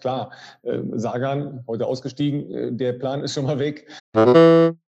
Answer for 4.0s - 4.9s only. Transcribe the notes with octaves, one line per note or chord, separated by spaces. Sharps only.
A2
B2
E3